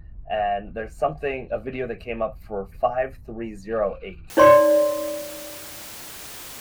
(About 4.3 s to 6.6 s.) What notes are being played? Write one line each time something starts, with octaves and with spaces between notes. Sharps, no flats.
D#4 C#5 D5 C6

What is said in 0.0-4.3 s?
and there's something a video that came up for five three zero eight.